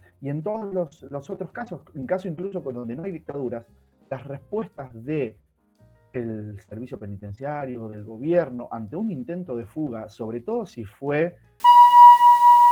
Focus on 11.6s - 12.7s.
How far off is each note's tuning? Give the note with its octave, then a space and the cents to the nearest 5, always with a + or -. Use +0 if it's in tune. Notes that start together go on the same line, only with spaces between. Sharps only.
B5 -40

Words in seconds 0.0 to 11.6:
Y en todos los, otros casos, en casos incluso donde no hay dictaduras, las respuestas de el servicio penitenciario, del gobierno, ante un intento de fuga, sobre todo si fue